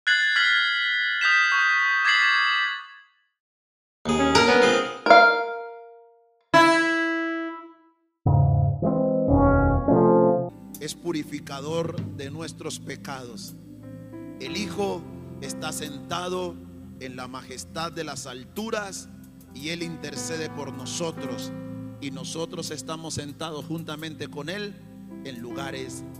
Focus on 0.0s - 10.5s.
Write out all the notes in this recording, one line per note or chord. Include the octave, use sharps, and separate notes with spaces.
F#6 G#6 A6 C7 F#7
F6 G#6 A6 B6 C7 F#7
D#6 G6 B6 E7
C#6
D6 G#6 A6 B6 C7 F#7
D#2 G#4
C#4
A#4 F#5
B3 C#4
C4 F4 G#4
A#4 F5
E4
E2 G#2 C#3
E3 G#3 C4
F1 D#2 B2 C#4
C3 F3 A3 C#4